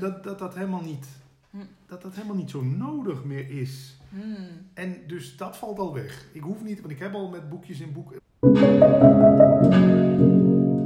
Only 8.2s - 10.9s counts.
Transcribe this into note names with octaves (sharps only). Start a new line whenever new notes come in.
C#3 G#3 B3 B4
C#5
D#5
C#3 G#3 B3 E5
E5
D#5
C#3 F#3 A#3
C#3 F#3 A#3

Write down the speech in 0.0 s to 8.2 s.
Dat dat, dat, helemaal, niet, Hm. dat dat helemaal niet zo nodig meer is. En dus dat valt al weg. Ik hoef niet, want ik heb al met boekjes in boek.